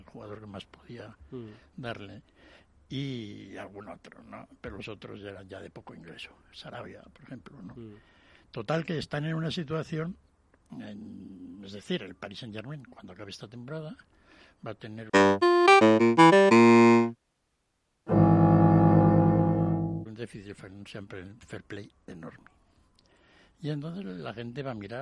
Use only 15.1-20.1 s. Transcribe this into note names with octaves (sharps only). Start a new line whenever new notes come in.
G2
F4
G4
A2
A#2
E3
G3
A#2
G#1 E3